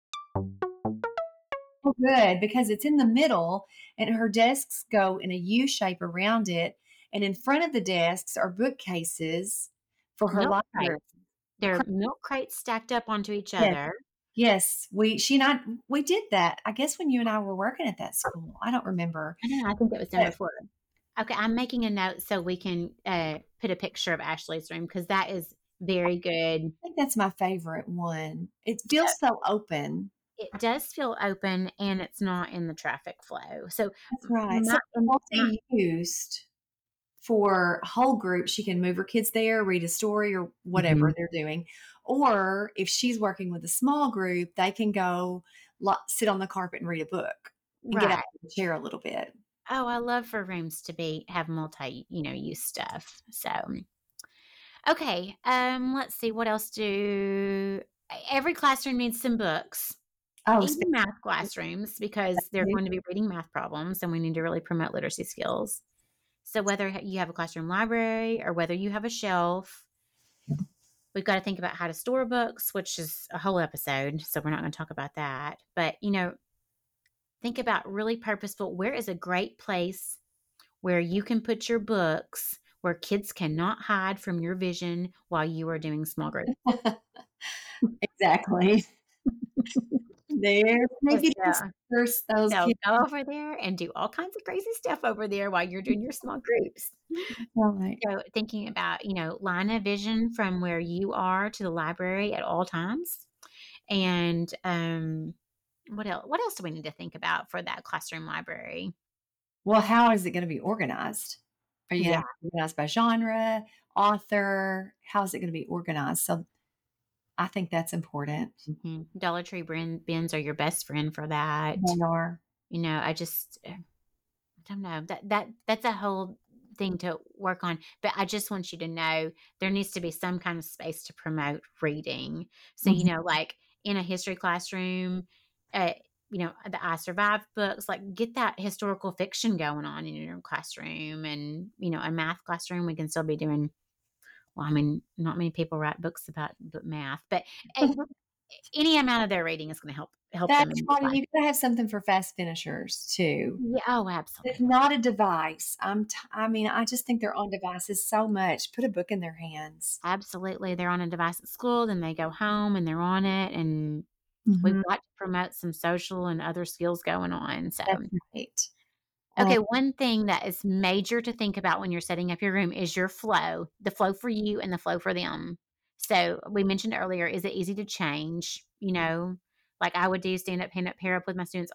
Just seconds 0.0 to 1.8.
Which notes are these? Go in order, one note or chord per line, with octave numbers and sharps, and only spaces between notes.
D6
G2
F#4
A2
A#4
E5
C#5